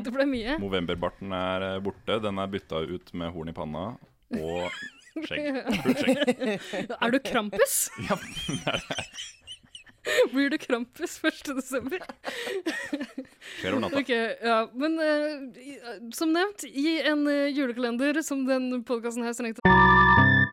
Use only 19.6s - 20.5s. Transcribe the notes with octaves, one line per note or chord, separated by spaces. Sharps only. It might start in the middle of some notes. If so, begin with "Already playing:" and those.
C2 F#3 A#5 B5 D6 A6
G2 C3